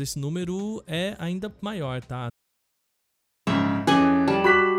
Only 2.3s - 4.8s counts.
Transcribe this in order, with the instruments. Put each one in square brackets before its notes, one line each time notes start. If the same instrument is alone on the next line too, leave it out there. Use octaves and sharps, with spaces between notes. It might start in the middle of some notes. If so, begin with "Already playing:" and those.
[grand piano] A#1 G#2 C#3 [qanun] E5
[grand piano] F2 E3 [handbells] C#4 [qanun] G#4 D#5 G#5
[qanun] G3 [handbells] A5
[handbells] F#4 G4 [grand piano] B5 F#6 B6